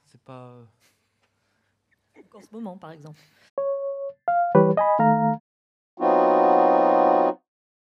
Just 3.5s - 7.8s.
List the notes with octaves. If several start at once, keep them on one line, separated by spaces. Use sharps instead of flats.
C#5
F5
E3 G3 G4 B4 C#5
D#5 G#5 B5
D#3 A3 F5 A#5
F#3 B3 C4 D#4 F4 F#4